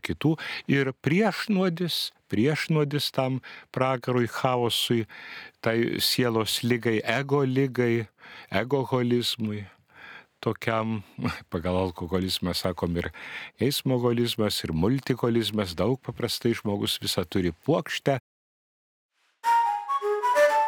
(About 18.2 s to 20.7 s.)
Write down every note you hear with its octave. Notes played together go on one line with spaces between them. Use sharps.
A#5
G#5
C#6
G#4
B5
D5
A5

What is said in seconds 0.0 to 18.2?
kitų, ir priešnuodis, priešnuodis tam pragarui, chaosui, tai sielos lygai, ego lygai, egoholizmui tokiam, pagal alkoholizmą sakom ir eismoholizmas, ir multikolizmas, daug paprastai žmogus visą turi plokštę,